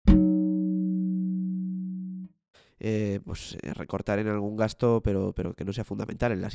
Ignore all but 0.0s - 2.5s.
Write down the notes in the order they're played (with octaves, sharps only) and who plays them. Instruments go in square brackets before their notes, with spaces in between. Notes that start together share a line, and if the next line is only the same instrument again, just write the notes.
[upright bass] F#3 D#4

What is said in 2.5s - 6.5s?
eh, pues eh, recortar en algún gasto, pero, pero que no sea fundamental en las